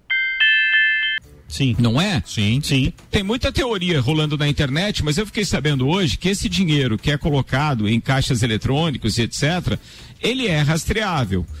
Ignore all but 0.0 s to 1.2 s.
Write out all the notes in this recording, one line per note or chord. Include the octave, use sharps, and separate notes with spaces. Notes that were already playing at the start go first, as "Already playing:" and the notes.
G6 C7 G7
A6 E7 G7
A6 E7 G7
G7